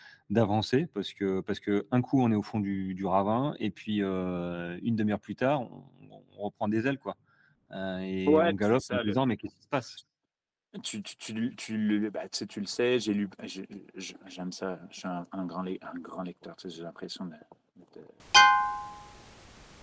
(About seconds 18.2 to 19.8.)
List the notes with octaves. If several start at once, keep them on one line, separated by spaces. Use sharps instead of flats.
G#5 C6 F#6 G6 C7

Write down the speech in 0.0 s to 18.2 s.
d'avancer parce que parce que un coup on est au fond du, du ravin et puis euh, une demi-heure plus tard on, reprend des ailes quoi. Euh, et on galope en disant mais qu'est-ce qui se passe? Tu, tu, tu, tu, bah, tu, sais, tu le sais, j'ai lu, j'aime ça, je suis un, grand, un grand lecteur, tu sais, j'ai l'impression de,